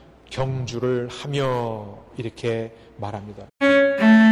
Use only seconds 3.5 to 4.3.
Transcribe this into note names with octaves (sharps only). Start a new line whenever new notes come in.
C#4
A3